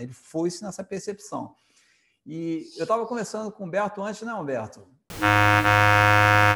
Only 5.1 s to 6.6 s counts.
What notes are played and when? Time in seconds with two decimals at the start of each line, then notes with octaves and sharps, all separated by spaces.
5.21 G#2
5.63 G#2